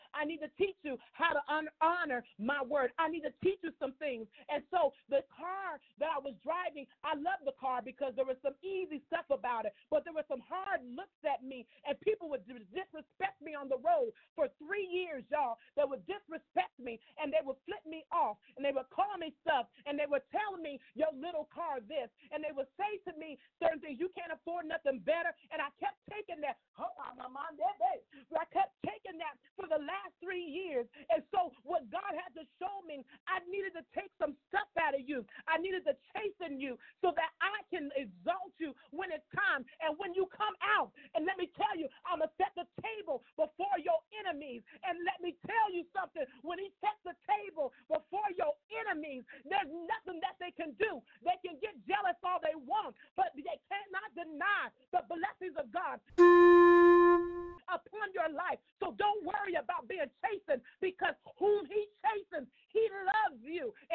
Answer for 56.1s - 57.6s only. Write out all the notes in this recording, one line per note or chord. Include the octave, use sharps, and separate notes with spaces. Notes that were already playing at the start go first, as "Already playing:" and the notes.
F4